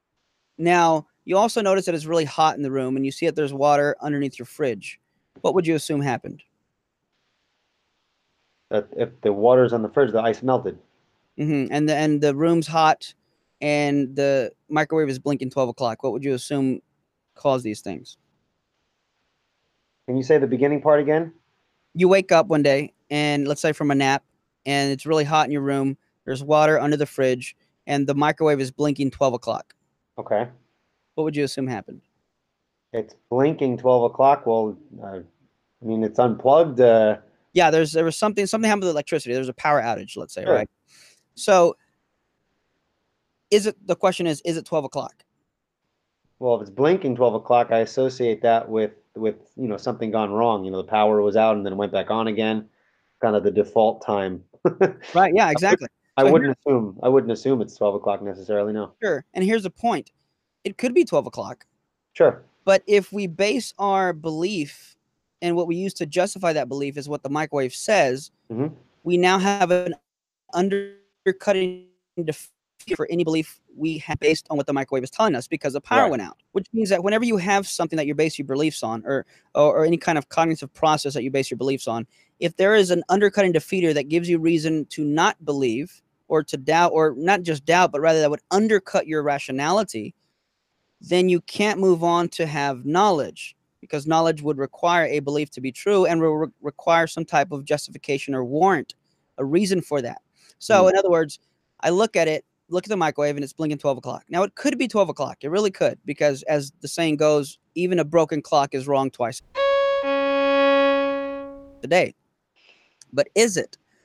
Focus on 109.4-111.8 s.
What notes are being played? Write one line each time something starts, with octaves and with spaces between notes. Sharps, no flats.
C#5
C#4